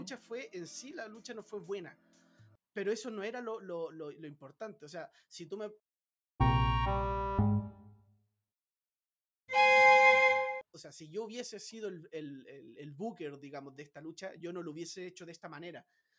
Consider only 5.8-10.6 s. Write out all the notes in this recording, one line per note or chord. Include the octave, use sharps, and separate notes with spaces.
A#1 C3 G5 A#5 C#6
G3
G#2
C5 G#5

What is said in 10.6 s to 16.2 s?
O sea, si yo hubiese sido el, el, el, el booker, digamos, de esta lucha, yo no lo hubiese hecho de esta manera.